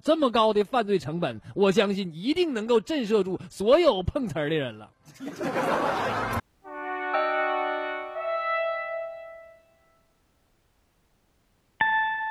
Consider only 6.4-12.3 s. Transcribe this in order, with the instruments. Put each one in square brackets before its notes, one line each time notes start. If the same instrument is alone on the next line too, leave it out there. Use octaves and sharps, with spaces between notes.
[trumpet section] D4 F#4
[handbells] D#5 G5 E6
[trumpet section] E5
[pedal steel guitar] A5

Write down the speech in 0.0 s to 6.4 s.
这么高的犯罪成本，我相信一定能够震慑住所有碰瓷儿的人了。